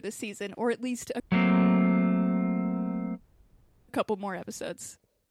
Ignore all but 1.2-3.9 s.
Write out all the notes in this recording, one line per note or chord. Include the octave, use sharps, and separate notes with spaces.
F#3 A3 A#3 C4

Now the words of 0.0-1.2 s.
this season, or at least a